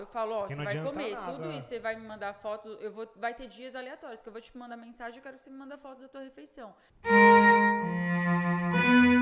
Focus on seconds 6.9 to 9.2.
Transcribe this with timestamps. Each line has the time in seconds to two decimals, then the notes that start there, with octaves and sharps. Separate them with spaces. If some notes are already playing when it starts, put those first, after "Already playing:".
7.06 G#3 A#4
7.79 F3
8.73 B3 B4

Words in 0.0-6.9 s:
Eu falo, ó, Porque você vai comer nada. tudo isso, você vai me mandar foto, eu vou, vai ter dias aleatórios que eu vou te mandar mensagem, eu quero que você me manda foto da tua refeição.